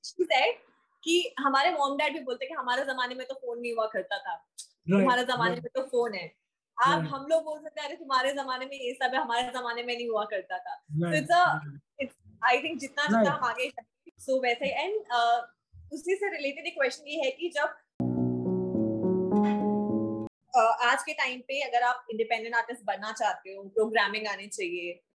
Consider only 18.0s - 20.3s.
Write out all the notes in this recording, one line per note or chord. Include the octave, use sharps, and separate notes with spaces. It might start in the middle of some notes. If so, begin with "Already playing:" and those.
Already playing: B1 F#3
B1
F#3
A2
F#3
G#3
G#3
A2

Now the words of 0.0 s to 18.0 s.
शी सेड कि हमारे मॉम डैड भी बोलते हैं कि हमारे जमाने में तो फ़ोन नहीं हुआ करता था। तुम्हारे जमाने में तो फ़ोन है। Right. हम लोग बोल सकते हैं अरे तुम्हारे जमाने में ये सब है हमारे जमाने में नहीं हुआ करता था। It's a- right. I think जितना जितना हम आगे सो वैसे एंड उसी से रिलेटेड एक क्वेश्चन ये है कि जब